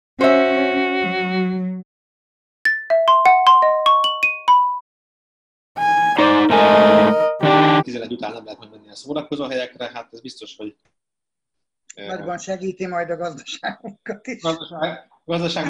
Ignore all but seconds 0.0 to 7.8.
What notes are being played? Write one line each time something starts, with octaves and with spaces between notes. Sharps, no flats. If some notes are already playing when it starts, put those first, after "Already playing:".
C#4 F#4 C5 E5
F#3
A6
E5
C6
F#5
C6
D#5
C#6
F#7
D#7
B5
G#5
D#4 C5 D5
G#2 A3 A#4 D#5 G#5
D#3 D4 G4 D5